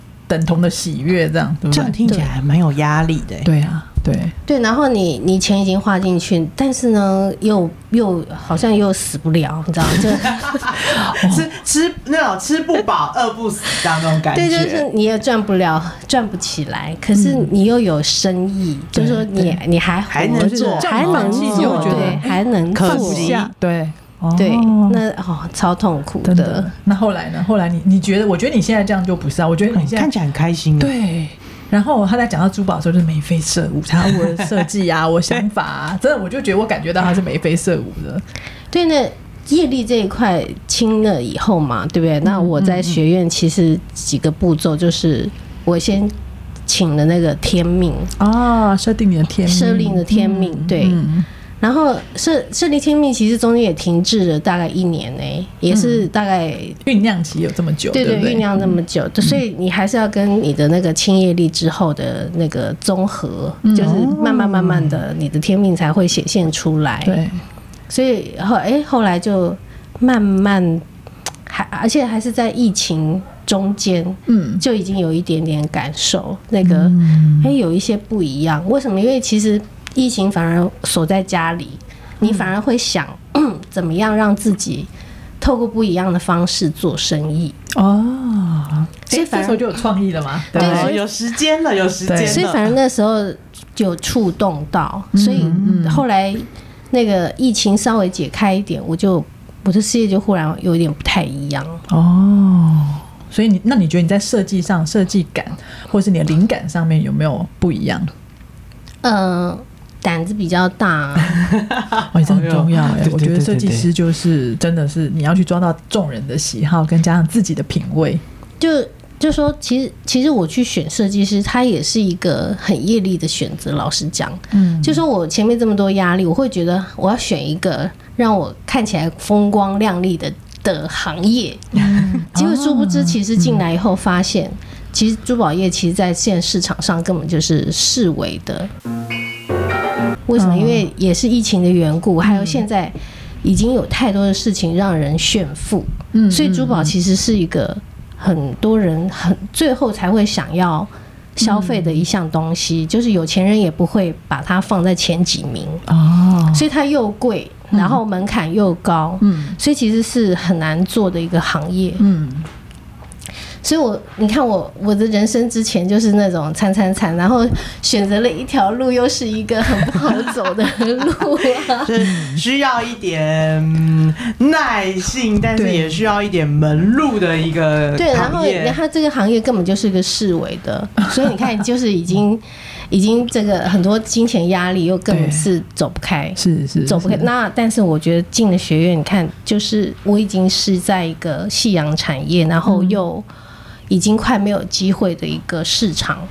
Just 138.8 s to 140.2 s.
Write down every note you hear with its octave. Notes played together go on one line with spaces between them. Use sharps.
A#2
C#7 D#7 F7 F#7
F#1 G3 F#4
G5 E6 F6 A#6 D7
G#4 D5 G5
A#2 G3 A#3